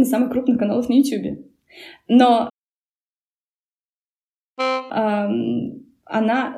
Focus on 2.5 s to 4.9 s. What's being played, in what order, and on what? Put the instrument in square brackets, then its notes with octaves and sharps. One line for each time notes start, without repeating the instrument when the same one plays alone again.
[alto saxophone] C4